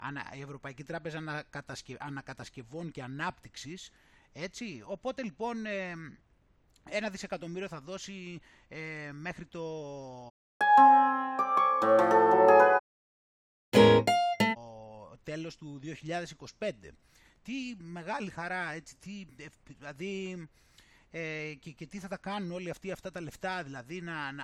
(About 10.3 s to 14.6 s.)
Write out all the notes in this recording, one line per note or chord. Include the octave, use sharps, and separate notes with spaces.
G#5
C4
D6
C#6
A2
F3
A4
F#3
G#4
B4
E2 A2 G#3 C#4 A#4
F5
A3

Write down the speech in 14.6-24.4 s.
τέλος του 2025. Τι μεγάλη χαρά, έτσι, τι, δηλαδή, ε, και, και, τι θα τα κάνουν όλοι αυτοί αυτά τα λεφτά, δηλαδή να, να